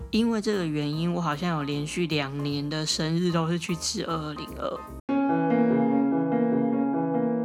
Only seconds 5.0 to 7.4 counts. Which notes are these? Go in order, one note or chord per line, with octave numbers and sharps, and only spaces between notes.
C#4
E3
A#3
C#3
C#4
E3
A#3
C#3
C#4
E3
A#3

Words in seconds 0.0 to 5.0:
因为这个原因，我好像有连续两年的生日都是去吃二二零二。